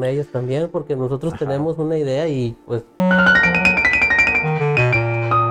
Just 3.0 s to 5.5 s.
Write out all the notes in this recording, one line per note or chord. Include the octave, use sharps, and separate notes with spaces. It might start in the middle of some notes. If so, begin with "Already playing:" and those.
Already playing: F#3
F#6
F6
F#6
A#6
F3 D7
D#7
F#3
D#7
D7
B6
D#7
D7
A#6
D7
D#7
D7
D#3
D3
B2 D#7
A#2 D7
D#6